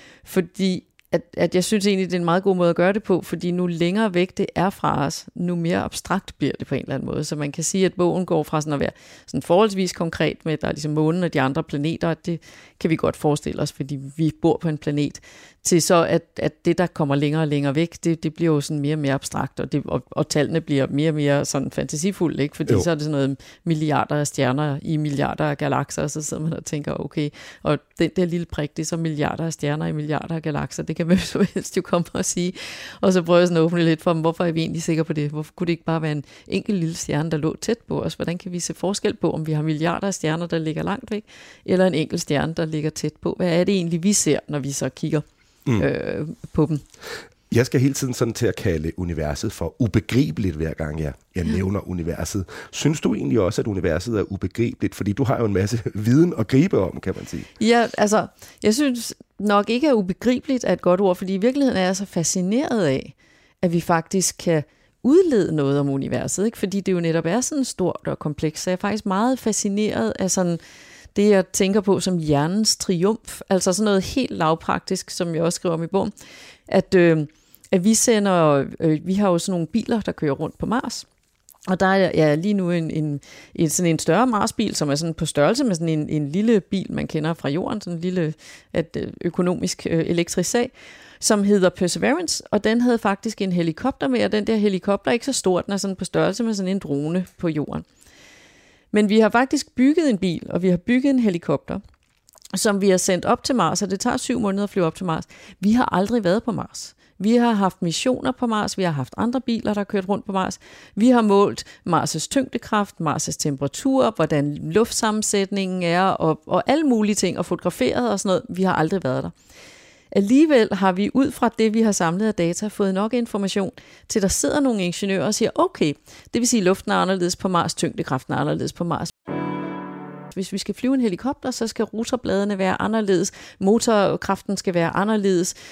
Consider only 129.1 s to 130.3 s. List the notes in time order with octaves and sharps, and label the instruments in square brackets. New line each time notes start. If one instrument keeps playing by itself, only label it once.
[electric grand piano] F#2 D3 F#3 B3 D4 [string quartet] E4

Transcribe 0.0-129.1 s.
Fordi at, at jeg synes egentlig, det er en meget god måde at gøre det på, fordi nu længere væk det er fra os, nu mere abstrakt bliver det på en eller anden måde. Så man kan sige, at bogen går fra sådan at være sådan forholdsvis konkret med, at der er ligesom månen og de andre planeter, og det kan vi godt forestille os, fordi vi bor på en planet, til så, at, at det, der kommer længere og længere væk, det, det bliver jo sådan mere og mere abstrakt, og, det, og, og tallene bliver mere og mere sådan fantasifulde, ikke? fordi jo. så er det sådan noget milliarder af stjerner i milliarder af galakser, og så sidder man og tænker, okay, og den der lille prik, det er så milliarder af stjerner i milliarder af galakser, det kan man jo helst jo komme og sige. Og så prøver jeg sådan at åbne lidt for dem, hvorfor er vi egentlig sikre på det? Hvorfor kunne det ikke bare være en enkelt lille stjerne, der lå tæt på os? Hvordan kan vi se forskel på, om vi har milliarder af stjerner, der ligger langt væk, eller en enkelt stjerne, der ligger tæt på? Hvad er det egentlig, vi ser, når vi så kigger mm. øh, på dem. Jeg skal hele tiden sådan til at kalde universet for ubegribeligt, hver gang jeg, jeg nævner universet. Synes du egentlig også, at universet er ubegribeligt? Fordi du har jo en masse viden at gribe om, kan man sige. Ja, altså, jeg synes nok ikke, at ubegribeligt er et godt ord, fordi i virkeligheden er jeg så fascineret af, at vi faktisk kan udlede noget om universet, ikke? fordi det jo netop er sådan stort og komplekst. Så jeg er faktisk meget fascineret af sådan det, jeg tænker på som hjernens triumf, altså sådan noget helt lavpraktisk, som jeg også skriver om i bogen, at, øh, at vi sender, øh, vi har jo sådan nogle biler, der kører rundt på Mars, og der er ja, lige nu en, en, en, sådan en større Marsbil, som er sådan på størrelse med sådan en, en lille bil, man kender fra jorden, sådan en lille at, øh, økonomisk øh, elektrisk sag, som hedder Perseverance, og den havde faktisk en helikopter med, og den der helikopter er ikke så stor, den er sådan på størrelse med sådan en drone på jorden. Men vi har faktisk bygget en bil, og vi har bygget en helikopter, som vi har sendt op til Mars, og det tager syv måneder at flyve op til Mars. Vi har aldrig været på Mars. Vi har haft missioner på Mars, vi har haft andre biler, der har kørt rundt på Mars. Vi har målt Mars' tyngdekraft, Mars' temperatur, hvordan luftsammensætningen er, og, og alle mulige ting, og fotograferet og sådan noget. Vi har aldrig været der. Alligevel har vi ud fra det, vi har samlet af data, fået nok information til, der sidder nogle ingeniører og siger, okay, det vil sige, at luften er anderledes på Mars, tyngdekraften er anderledes på Mars.